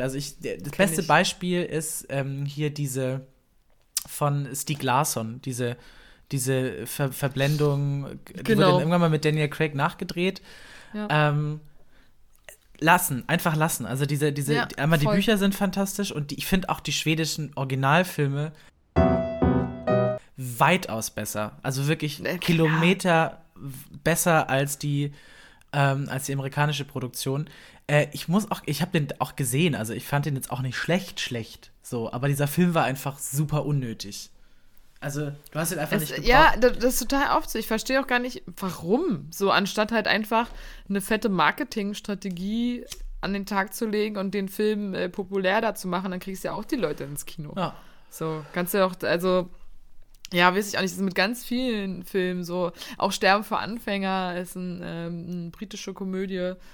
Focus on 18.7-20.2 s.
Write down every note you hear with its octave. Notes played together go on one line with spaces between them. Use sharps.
E2 C3 F#3 B3 E5
E2 C3 F#3 B3
B2 G3 B3 D#5